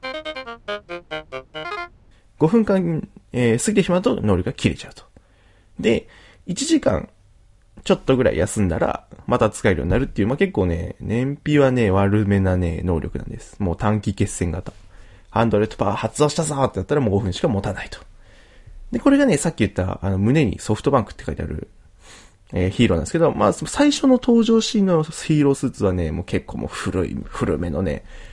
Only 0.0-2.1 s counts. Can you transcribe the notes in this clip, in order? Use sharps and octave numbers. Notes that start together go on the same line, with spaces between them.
C4
D#4
D#4
C4
A#3
G#3
F3
D#3
C3
D#3
F4
G#4
F4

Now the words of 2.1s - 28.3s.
5分間、えー、過ぎてしまうと能力が切れちゃうと。で、1時間、ちょっとぐらい休んだら、また使えるようになるっていう、まあ、結構ね、燃費はね、悪めなね、能力なんです。もう短期決戦型。ハンドレッドパワー発動したぞってやったらもう5分しか持たないと。で、これがね、さっき言った、あの、胸にソフトバンクって書いてある、えー、ヒーローなんですけど、まあ、最初の登場シーンのヒーロースーツはね、もう結構もう古い、古めのね、